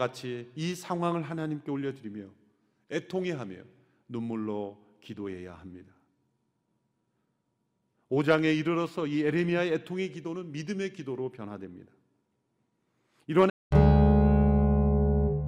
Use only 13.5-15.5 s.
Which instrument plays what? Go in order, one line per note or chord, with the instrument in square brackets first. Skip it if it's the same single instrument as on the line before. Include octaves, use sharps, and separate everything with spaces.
[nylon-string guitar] D2 G#3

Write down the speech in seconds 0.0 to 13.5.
같이 이 상황을 하나님께 올려드리며 애통해하며 눈물로 기도해야 합니다. 5장에 이르러서 이 에레미야의 애통의 기도는 믿음의 기도로 변화됩니다. 이런